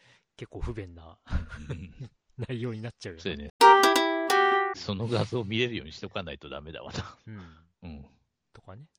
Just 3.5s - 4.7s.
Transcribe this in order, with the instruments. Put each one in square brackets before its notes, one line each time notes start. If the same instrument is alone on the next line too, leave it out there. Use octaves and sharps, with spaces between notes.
[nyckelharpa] G4 [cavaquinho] A#4
[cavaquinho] E4
E4
[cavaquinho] F#4 [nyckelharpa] G4